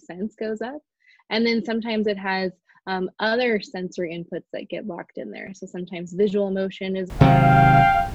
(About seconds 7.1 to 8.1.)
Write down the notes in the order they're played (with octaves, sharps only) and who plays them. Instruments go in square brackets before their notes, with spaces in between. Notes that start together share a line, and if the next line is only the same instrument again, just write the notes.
[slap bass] C3 D#3 F#3 [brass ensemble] F5 G5